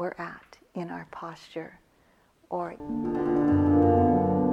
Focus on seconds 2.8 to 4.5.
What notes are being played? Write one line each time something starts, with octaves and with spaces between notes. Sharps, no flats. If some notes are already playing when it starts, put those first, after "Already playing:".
Already playing: D3
A#3
B2 F4
D3
F4
B2
D3 D4
F#2 B2
F#2 A#2
B2 D4
D3 B3
F#3